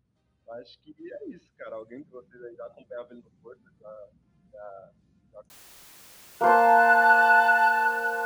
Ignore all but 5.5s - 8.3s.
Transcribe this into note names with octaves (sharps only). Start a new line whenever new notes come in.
A#3 C5 A5 F#6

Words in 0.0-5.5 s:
acho que é isso, cara. Alguém de vocês aí já acompanhava ele no Porto, já, já, já?